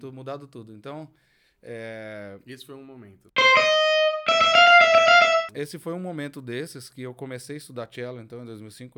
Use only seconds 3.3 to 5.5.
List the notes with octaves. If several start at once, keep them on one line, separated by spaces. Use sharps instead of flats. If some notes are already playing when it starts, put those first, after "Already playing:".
C5
D#5
E5
E5
F5
F5
E5
E5
F5
E5